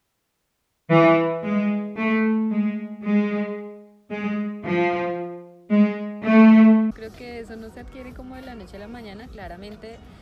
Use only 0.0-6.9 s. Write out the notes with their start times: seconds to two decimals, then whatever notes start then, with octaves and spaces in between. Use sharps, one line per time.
0.90 E3
1.44 G#3
1.97 A3
2.51 G#3
3.04 G#3
4.10 G#3
4.64 F3
5.71 G#3
6.24 A3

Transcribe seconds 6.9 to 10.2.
creo que eso no se adquiere como de la noche a la mañana, claramente